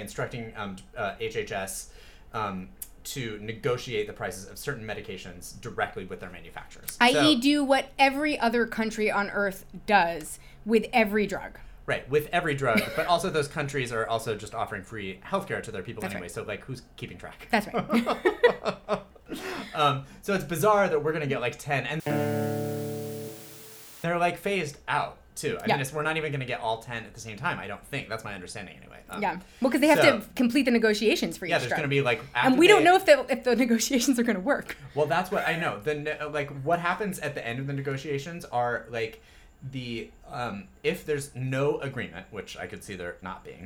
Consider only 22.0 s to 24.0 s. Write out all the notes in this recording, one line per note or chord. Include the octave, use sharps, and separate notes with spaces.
A2 D3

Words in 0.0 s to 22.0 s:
instructing um, uh, HHS um, to negotiate the prices of certain medications directly with their manufacturers. i.e., So- do what every other country on earth does with every drug. Right, with every drug, but also those countries are also just offering free healthcare to their people That's anyway. right. So like, who's keeping track? That's right. Um, so it's bizarre that we're gonna get like ten, and